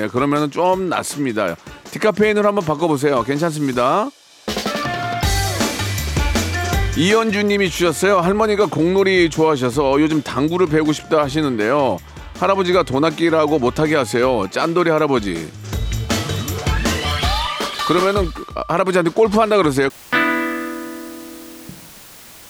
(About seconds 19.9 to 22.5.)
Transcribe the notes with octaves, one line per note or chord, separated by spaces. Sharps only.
B3 D4 E4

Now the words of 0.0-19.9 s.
예, 그러면은 좀 낫습니다. 디카페인으로 한번 바꿔보세요. 괜찮습니다. 이현주 님이 주셨어요. 할머니가 공놀이 좋아하셔서 요즘 당구를 배우고 싶다 하시는데요. 할아버지가 돈 아끼라고 못하게 하세요. 짠돌이 할아버지. 그러면은 할아버지한테 골프 한다 그러세요.